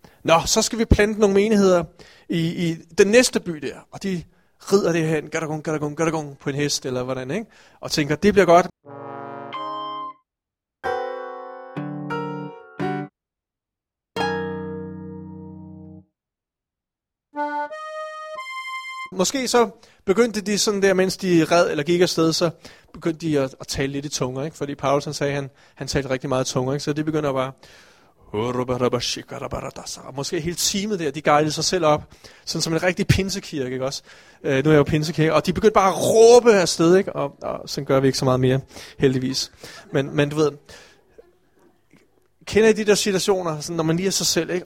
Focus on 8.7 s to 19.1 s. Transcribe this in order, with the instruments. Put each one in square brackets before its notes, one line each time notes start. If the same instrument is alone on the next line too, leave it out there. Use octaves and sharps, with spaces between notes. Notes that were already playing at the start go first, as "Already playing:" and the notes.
[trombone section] A#2 C#3
[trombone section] C#3 C#4 D#4 [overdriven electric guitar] C6
[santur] C4 F#4 A4 [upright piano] B4 G6
[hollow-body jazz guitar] D3 F#3
[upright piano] A#4 E6 F6
[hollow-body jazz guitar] D3 [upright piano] G3 F#4
[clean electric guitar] F#2 D#3 [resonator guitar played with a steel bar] A#4 G#5
[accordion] D4
D#5
C6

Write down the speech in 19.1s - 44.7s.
Måske så begyndte de sådan der, mens de red eller gik afsted, så begyndte de at, at tale lidt i tunger, ikke? Fordi Paulus han sagde, han, han talte rigtig meget tunger, ikke? Så det begynder bare, måske hele teamet der, de guidede sig selv op, sådan som en rigtig pinsekirke, ikke også? Øh, nu er jeg jo pinsekirke, og de begyndte bare at råbe afsted, ikke? Og, og sådan gør vi ikke så meget mere, heldigvis. Men, men du ved, kender I de der situationer, sådan, når man lige er sig selv, ikke?